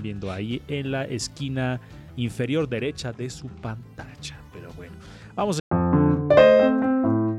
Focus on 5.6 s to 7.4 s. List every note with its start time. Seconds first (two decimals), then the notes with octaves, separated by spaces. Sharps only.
5.71 F2
5.93 D3
6.15 D3
6.30 D5
6.37 A3 C5 D#5
6.59 C4
6.82 C4
7.04 A2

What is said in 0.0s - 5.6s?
viendo ahí en la esquina inferior derecha de su pantalla. Pero bueno, vamos